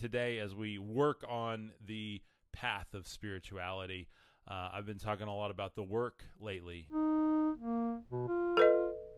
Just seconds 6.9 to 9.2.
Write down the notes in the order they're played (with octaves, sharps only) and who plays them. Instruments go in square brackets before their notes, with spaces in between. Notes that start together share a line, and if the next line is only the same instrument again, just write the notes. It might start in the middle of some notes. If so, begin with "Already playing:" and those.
[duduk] D#4
A#3
B2
F4
[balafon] A4 B4 D#5